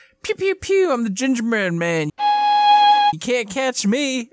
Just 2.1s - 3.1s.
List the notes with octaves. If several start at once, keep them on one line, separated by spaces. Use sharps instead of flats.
G#5